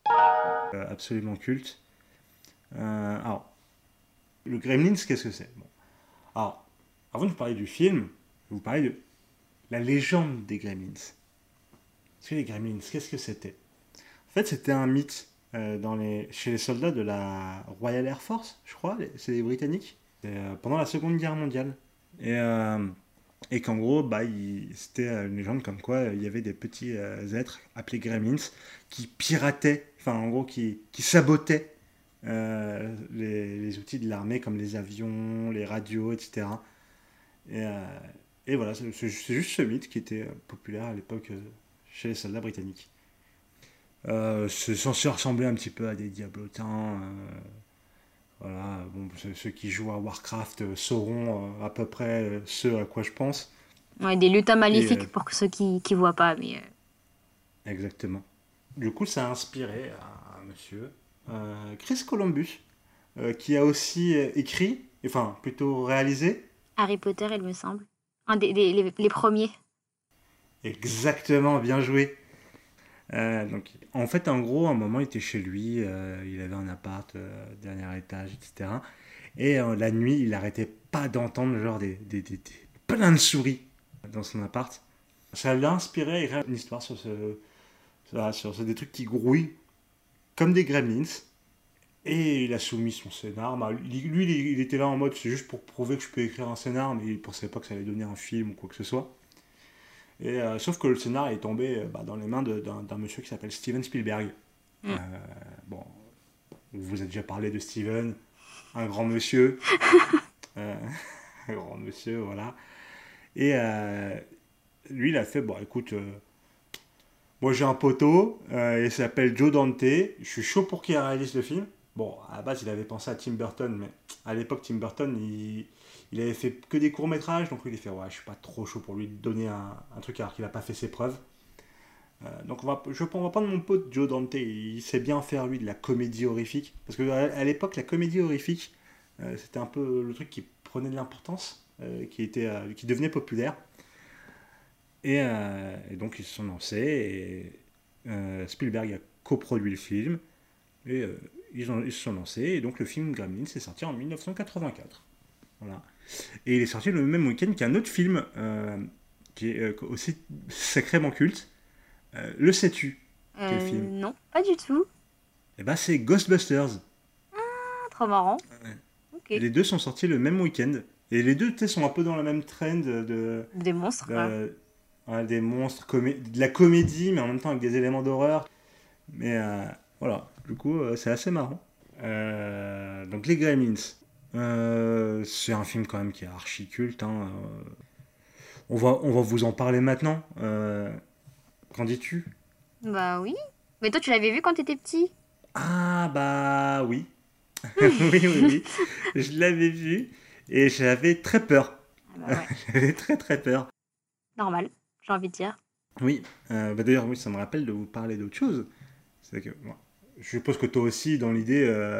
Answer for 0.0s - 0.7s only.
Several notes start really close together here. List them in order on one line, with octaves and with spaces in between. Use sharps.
G#5 A#4 D#5 F#5